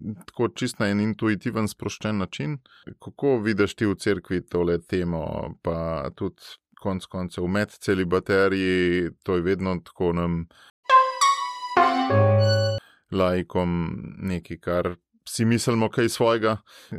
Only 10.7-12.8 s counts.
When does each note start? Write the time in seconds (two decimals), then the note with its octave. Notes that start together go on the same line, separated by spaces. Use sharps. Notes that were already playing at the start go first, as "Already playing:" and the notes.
10.90 C5 B5
11.21 C#6 A#6
11.77 C4 F4 G4 F#5
12.10 G#2 G4 C#5
12.41 F#6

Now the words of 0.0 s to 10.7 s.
tako čist na en intuitiven, sproščen način. Kako vidiš ti v crkvi tole temo, pa tudi konc koncev med celibateriji, to je vedno tako nam